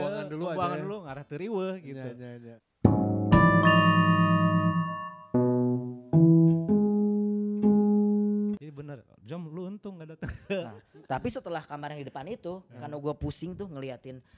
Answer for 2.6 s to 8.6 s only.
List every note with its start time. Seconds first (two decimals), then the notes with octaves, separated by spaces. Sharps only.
2.84 G#2 F#3 C#4
3.32 E3 F3 D5 B5
3.63 D#5 C#6 A6 F7
5.34 B2
6.13 E3
6.68 G#3
7.63 G#3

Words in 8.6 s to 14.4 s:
Jadi bener, Jom lu untung gak datang. Nah, tapi setelah kamar yang di depan itu, karena gue pusing tuh ngeliatin